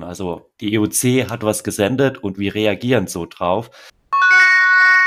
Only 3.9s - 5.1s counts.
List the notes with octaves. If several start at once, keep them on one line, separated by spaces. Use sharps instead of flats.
C#6
F#6
C#7
A#6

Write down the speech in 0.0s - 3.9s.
Also die EOC hat was gesendet und wir reagieren so drauf,